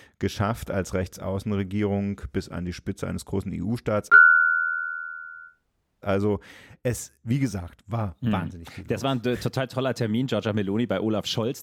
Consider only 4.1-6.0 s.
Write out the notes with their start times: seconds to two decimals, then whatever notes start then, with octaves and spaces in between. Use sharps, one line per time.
4.12 F6 F#6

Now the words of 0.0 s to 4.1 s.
geschafft als Rechtsaußenregierung bis an die Spitze eines großen EU-Staats.